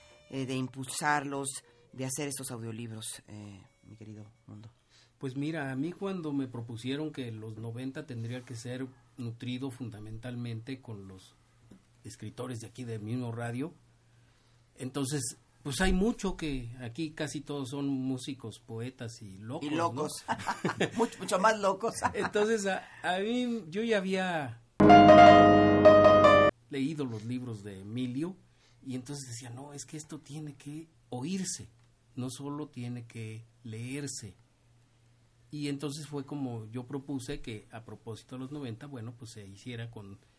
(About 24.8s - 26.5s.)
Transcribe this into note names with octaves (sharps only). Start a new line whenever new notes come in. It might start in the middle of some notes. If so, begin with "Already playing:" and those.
Already playing: G1 G2 D#3 G#3
F5
D#5
F5
D#5
D#5
D#5
D5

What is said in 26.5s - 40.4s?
leído los libros de Emilio y entonces decía, no, es que esto tiene que oírse, no solo tiene que leerse. Y entonces fue como yo propuse que a propósito de los 90, bueno, pues se hiciera con